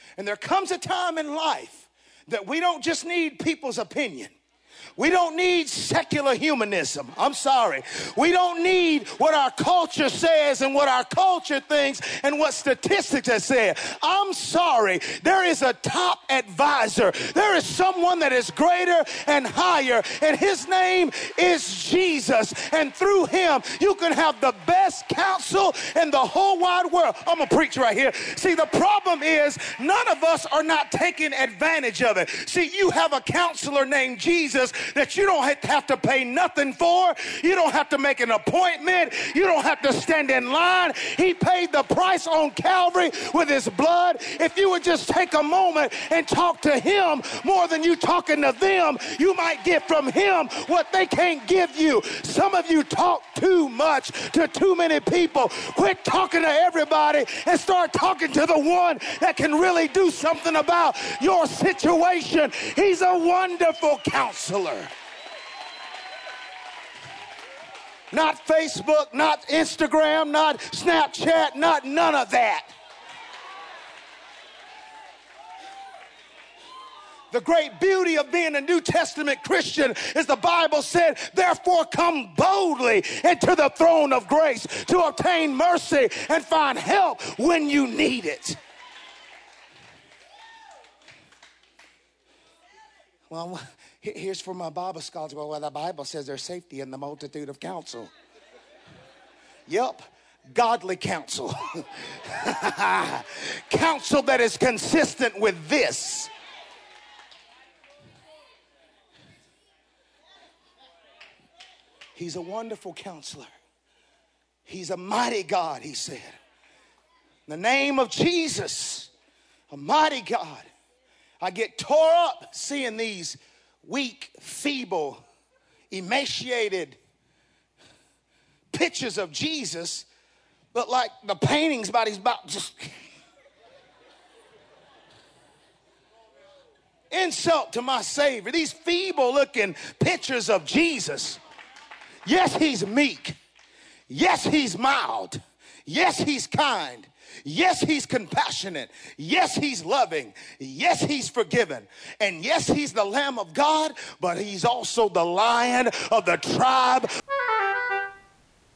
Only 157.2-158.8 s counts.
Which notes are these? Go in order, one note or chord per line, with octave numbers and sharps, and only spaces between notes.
C#5
B4
A4
G4
B4
G4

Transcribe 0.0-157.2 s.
And there comes a time in life that we don't just need people's opinion. We don't need secular humanism. I'm sorry. We don't need what our culture says and what our culture thinks and what statistics have said. I'm sorry. There is a top advisor. There is someone that is greater and higher, and his name is Jesus. And through him, you can have the best counsel in the whole wide world. I'm going to preach right here. See, the problem is none of us are not taking advantage of it. See, you have a counselor named Jesus that you don't have to pay nothing for. You don't have to make an appointment. You don't have to stand in line. He paid the price on Calvary with his blood. If you would just take a moment and talk to him more than you talking to them, you might get from him what they can't give you. Some of you talk too much to too many people. Quit talking to everybody and start talking to the one that can really do something about your situation. He's a wonderful counselor. Not Facebook, not Instagram, not Snapchat, not none of that. The great beauty of being a New Testament Christian is the Bible said, therefore come boldly into the throne of grace to obtain mercy and find help when you need it. Well, here's for my Bible scholars. Well, the Bible says there's safety in the multitude of counsel. Yep, godly counsel. counsel that is consistent with this. He's a wonderful counselor. He's a mighty God, he said. In the name of Jesus, a mighty God. I get tore up seeing these weak, feeble, emaciated pictures of Jesus, but like the paintings about his back, just insult to my Savior. These feeble looking pictures of Jesus. Yes, he's meek. Yes, he's mild. Yes, he's kind. Yes, he's compassionate. Yes, he's loving. Yes, he's forgiven. And yes, he's the Lamb of God, but he's also the Lion of the tribe